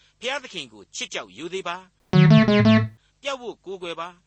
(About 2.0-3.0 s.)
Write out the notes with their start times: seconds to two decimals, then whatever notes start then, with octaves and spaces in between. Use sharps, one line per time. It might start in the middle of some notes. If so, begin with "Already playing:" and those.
2.13 D#3 F#3
2.30 A3
2.37 B2
2.48 G#3
2.59 A2
2.65 A3